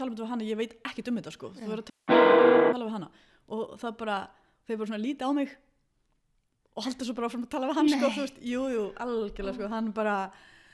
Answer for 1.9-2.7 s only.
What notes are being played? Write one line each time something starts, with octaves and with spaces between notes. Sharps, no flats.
D#3 B3 E4 A#4